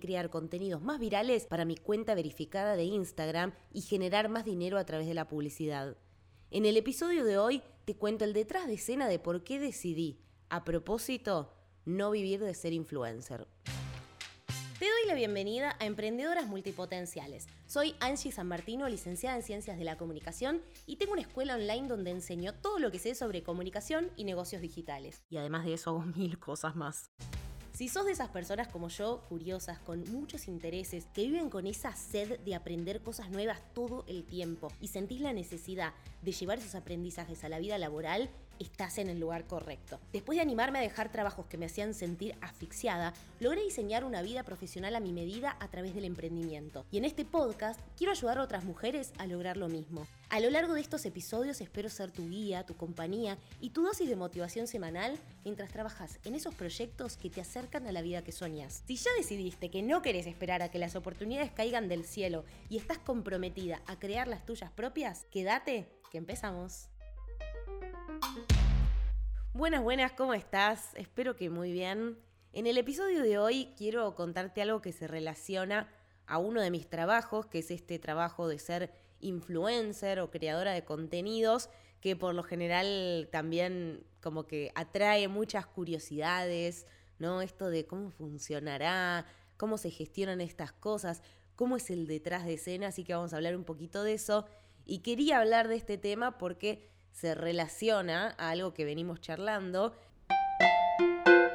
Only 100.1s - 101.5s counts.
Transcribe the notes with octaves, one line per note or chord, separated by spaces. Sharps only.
G5
E5 F5 A5
F4
F4 B4 C5 A5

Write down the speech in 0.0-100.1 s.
crear contenidos más virales para mi cuenta verificada de Instagram y generar más dinero a través de la publicidad? En el episodio de hoy te cuento el detrás de escena de por qué decidí, a propósito, no vivir de ser influencer. Te doy la bienvenida a Emprendedoras Multipotenciales. Soy Angie San Martino, licenciada en Ciencias de la Comunicación y tengo una escuela online donde enseño todo lo que sé sobre comunicación y negocios digitales. Y además de eso hago mil cosas más. Si sos de esas personas como yo, curiosas, con muchos intereses, que viven con esa sed de aprender cosas nuevas todo el tiempo y sentís la necesidad de llevar esos aprendizajes a la vida laboral, estás en el lugar correcto. Después de animarme a dejar trabajos que me hacían sentir asfixiada, logré diseñar una vida profesional a mi medida a través del emprendimiento. Y en este podcast quiero ayudar a otras mujeres a lograr lo mismo. A lo largo de estos episodios espero ser tu guía, tu compañía y tu dosis de motivación semanal mientras trabajas en esos proyectos que te acercan a la vida que soñas. Si ya decidiste que no querés esperar a que las oportunidades caigan del cielo y estás comprometida a crear las tuyas propias, quédate que empezamos. Buenas, buenas, ¿cómo estás? Espero que muy bien. En el episodio de hoy quiero contarte algo que se relaciona a uno de mis trabajos, que es este trabajo de ser influencer o creadora de contenidos, que por lo general también como que atrae muchas curiosidades, ¿no? Esto de cómo funcionará, cómo se gestionan estas cosas, cómo es el detrás de escena, así que vamos a hablar un poquito de eso. Y quería hablar de este tema porque se relaciona a algo que venimos charlando,